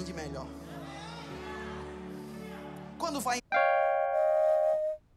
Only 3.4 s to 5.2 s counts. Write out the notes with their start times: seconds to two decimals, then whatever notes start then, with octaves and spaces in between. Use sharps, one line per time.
3.52 C#5 D#5 F5 G5
4.12 D#5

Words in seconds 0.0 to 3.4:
de melhor. Quando vai